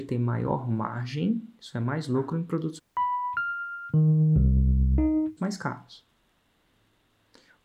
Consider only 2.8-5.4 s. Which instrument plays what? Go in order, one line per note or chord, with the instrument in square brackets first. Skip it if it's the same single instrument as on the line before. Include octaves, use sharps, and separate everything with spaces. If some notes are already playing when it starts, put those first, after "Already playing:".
[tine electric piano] B5
F6
D#3
C2
D#4